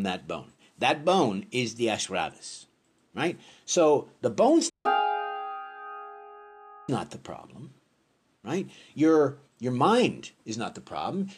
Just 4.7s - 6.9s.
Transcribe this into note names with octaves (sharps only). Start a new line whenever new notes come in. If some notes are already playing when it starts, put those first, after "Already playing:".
G#4 F5 G5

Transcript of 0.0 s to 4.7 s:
that bone. That bone is the ashravas, right? So the bone's